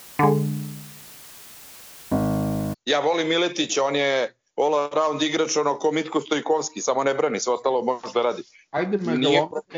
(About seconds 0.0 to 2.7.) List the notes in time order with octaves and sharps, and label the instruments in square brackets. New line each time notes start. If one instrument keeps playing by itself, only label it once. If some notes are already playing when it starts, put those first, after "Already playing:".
[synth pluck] D3 G#3
[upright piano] G#1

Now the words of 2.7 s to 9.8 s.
Ja volim Miletića, on je all around igrač, ono ko Mitko Stojkovski, samo ne brani, sve ostalo može da radi. Ajde me da